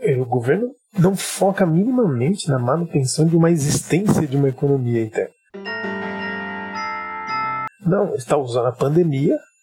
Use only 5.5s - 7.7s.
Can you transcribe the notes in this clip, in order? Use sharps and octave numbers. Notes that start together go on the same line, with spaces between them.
G3
A2 A3 A#5 F6 A#6 F7
G2 G3
F2 F3
A#5 F6 A#6 F7
A5 E6 A6 C7
C3 A5 E6 A6 C7
C3